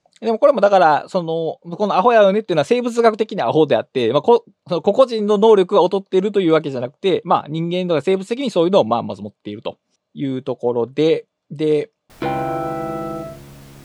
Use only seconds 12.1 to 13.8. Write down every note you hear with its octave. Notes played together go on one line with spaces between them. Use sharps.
G#1 C#2 E4 F4 B4 E5 G5